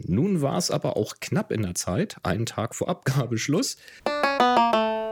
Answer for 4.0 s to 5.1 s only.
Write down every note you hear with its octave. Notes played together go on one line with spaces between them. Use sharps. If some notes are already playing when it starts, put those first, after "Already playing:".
D4
C#4
B3
A#3
A3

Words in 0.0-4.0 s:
Nun war es aber auch knapp in der Zeit, einen Tag vor Abgabeschluss.